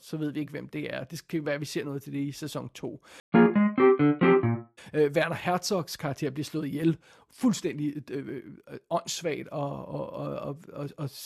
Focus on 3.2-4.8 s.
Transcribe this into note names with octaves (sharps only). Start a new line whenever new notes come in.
F3 A#3 F4 G#4
G#3
C4 G4
D3
F3 C4 G4
A#2